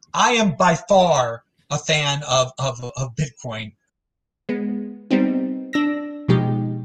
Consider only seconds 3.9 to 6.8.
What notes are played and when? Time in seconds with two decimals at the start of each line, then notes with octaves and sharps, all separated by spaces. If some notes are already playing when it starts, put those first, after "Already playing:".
4.49 G#3 B3
5.11 G3 B3 C4 D#4
5.73 D4 E6 A#6
6.28 B2 F3 G#3 D#4 G4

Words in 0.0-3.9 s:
I am by far a fan of of, of Bitcoin